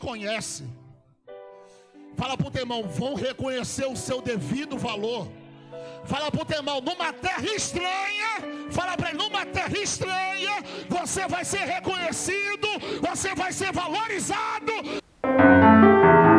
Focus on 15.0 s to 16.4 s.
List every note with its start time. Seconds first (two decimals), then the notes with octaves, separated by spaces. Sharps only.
15.24 C4
15.39 F#2
15.62 A3
15.82 G4
16.03 E2
16.24 A2